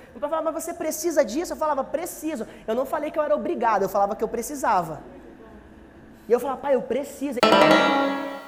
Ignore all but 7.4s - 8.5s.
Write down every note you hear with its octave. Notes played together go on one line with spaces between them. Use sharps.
A3
G3
D#3
C#4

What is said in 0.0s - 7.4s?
Meu pai falava, mas você precisa disso? Eu falava, preciso. Eu não falei que eu era obrigado, eu falava que eu precisava. E eu falava, pai, eu preciso.